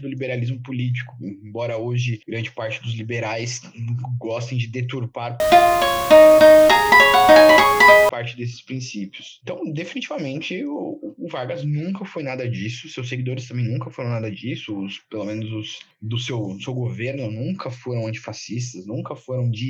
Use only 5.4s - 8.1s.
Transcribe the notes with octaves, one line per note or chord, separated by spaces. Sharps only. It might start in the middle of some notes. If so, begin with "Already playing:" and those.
Already playing: D#5
F4
C#5
D#4
D#4
G#4 A#5
B5
C#5
F#5
D#4
G#5
B5
G#4 C#6
B5
D#5